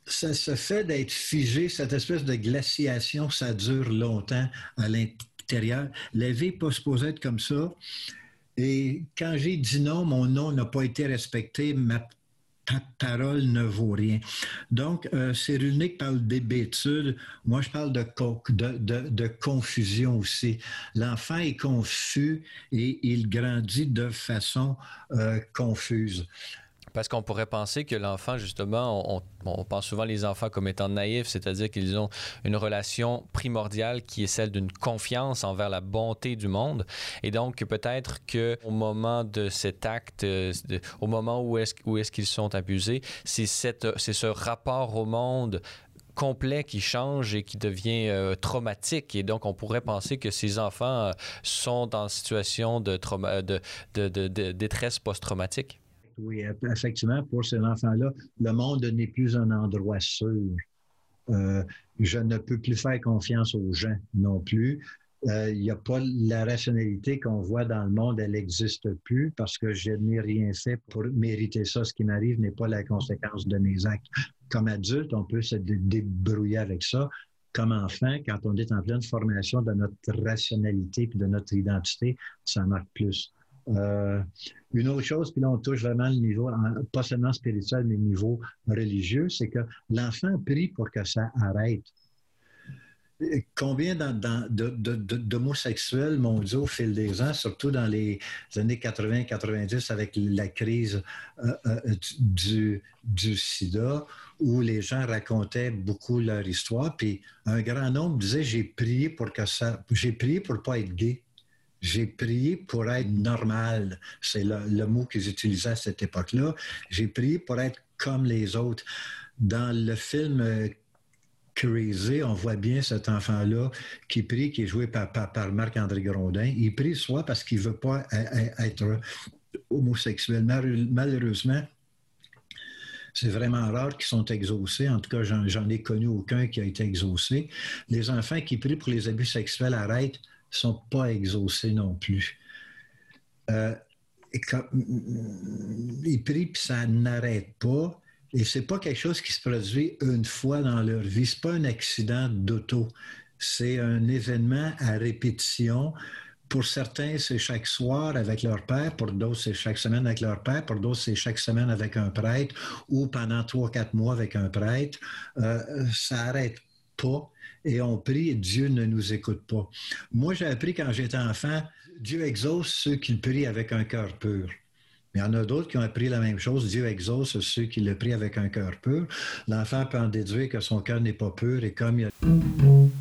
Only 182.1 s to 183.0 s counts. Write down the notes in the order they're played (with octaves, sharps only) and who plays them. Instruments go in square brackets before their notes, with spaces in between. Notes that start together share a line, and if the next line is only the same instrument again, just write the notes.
[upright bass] E3
D#3
C#3